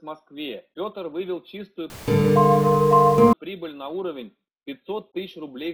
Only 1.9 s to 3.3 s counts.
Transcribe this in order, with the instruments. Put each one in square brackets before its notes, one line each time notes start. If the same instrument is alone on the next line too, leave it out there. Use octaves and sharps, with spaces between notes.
[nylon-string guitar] D3 G3 [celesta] A#4
[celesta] F5 C6
A#4
F5 C6
[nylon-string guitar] A#3 [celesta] A#4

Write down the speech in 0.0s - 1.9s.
в Москве. Петр вывел чистую